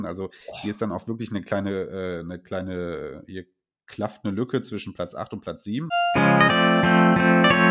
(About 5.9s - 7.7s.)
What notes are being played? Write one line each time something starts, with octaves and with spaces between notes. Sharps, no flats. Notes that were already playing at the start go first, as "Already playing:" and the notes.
Already playing: F5
C#3 F3 G#3 C#4
D#5
F3 A3 C4 D5
F3 A3 C4
F3 A3 C4
D5
F3 A3 C4 C#5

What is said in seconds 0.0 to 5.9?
Also hier ist dann auch wirklich eine kleine, äh, eine kleine, hier klafft eine Lücke zwischen Platz 8 und Platz 7.